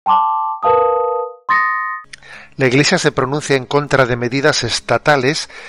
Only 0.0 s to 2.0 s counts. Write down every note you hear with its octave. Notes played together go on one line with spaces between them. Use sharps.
G5 A5 C6 D6
A#4 B4 F5 A5 D#6
C6 D#6 A6 A#6 C#7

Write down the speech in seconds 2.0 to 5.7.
La Iglesia se pronuncia en contra de medidas estatales